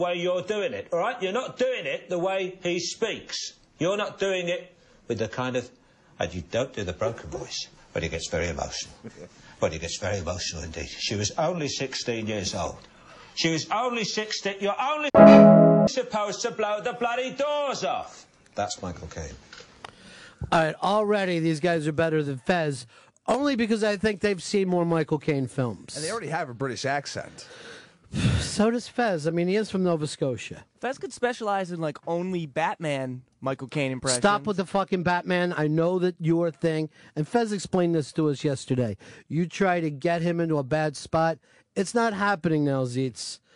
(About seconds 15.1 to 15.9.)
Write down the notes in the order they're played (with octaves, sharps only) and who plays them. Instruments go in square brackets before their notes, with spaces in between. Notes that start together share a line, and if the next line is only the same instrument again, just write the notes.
[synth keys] E3 G#3 C#4 [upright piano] E5